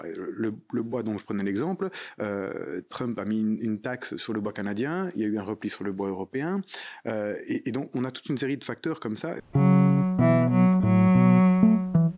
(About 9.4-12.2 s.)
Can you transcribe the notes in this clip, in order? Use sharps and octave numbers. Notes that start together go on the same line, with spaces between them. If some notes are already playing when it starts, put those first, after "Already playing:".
C#3 F#3
B2 E3
F#3
A2 F#3
B2
A3
E3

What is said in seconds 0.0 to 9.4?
Le, le, bois dont je prenais l'exemple, euh, Trump a mis une, une, taxe sur le bois canadien, il y a eu un repli sur le bois européen, euh, et, et, donc on a toute une série de facteurs comme ça.